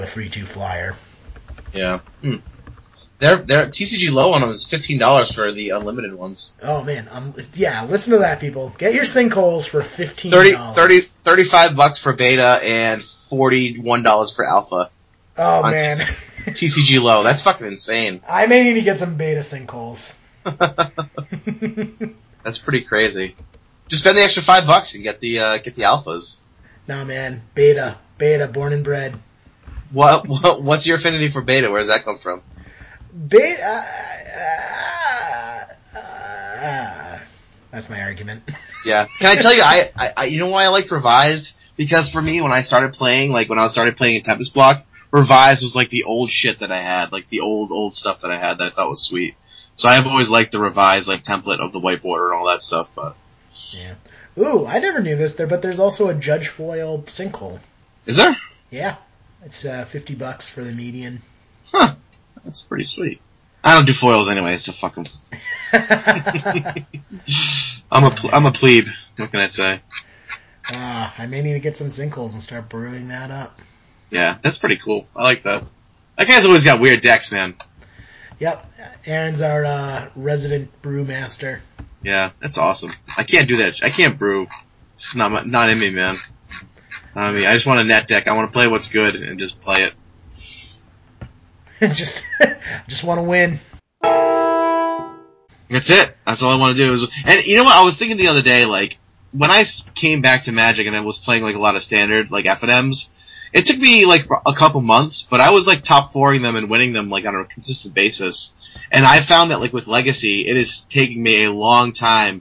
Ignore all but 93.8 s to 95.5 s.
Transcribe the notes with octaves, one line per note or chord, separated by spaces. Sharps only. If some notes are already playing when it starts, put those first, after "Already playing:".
E4 G4 A4 A#4 E5 G#5